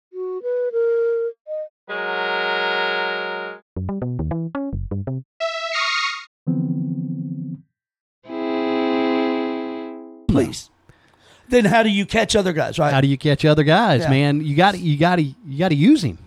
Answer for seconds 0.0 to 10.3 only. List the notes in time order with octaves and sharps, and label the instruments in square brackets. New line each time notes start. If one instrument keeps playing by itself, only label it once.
[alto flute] F#4
B4
A#4
D#5
[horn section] F#3 G#3 A#4
[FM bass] F#2
G3
B2
D#2
E3
C#4
F#1
G2
C3
[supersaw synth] E5
C#6 D#6 F6 A#6 C7 C#7
[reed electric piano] D3 E3 F3 B3 C4
[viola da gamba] C4 E4 G#4